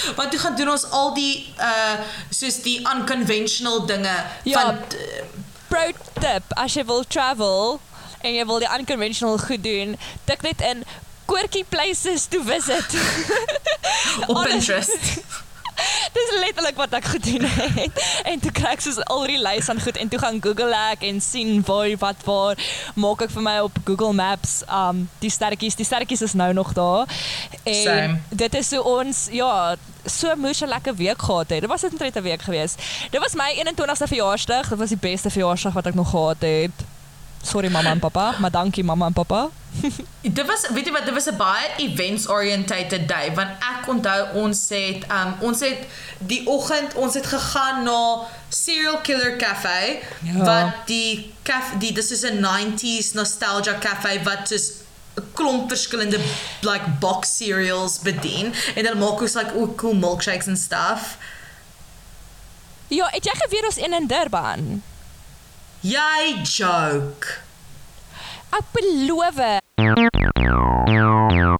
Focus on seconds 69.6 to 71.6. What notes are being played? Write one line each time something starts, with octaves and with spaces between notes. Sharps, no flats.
A2
A#3
F#1
B1
A2
F2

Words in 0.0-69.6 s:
want toe gaan doen ons al die uh soos die unconventional dinge Ja. van pro tip, as jy wil travel en jy wil die unconventional goed doen, tik net in quirky places to visit. op Pinterest. Dis letterlik wat ek gedoen het. En toe kry ek soos al die lys aan goed en toe gaan Google ek en sien waar wat waar maak ek vir my op Google Maps um die sterretjies. Die sterretjies is nou nog daar. En Same. dit is so ons ja, so moes 'n lekker week gehad het. Dit was net 'n week gewees. Dit was my 21ste verjaarsdag. Dit was die beste verjaarsdag wat ek nog gehad het. Sorry mamma en pappa, maar dankie mamma en pappa. Dit was weet jy wat, dit was 'n baie events oriented day want ek onthou ons het um ons het die oggend ons het gegaan na Serial Killer Cafe Ja. wat die caf die dis is 'n 90s nostalgia cafe wat soos 'n klomp verskillende like box cereals bedien en hulle maak ook like ook cool milkshakes and stuff. Ja, het jy geweet ons een in Durban? Jy joke. Ek beloof,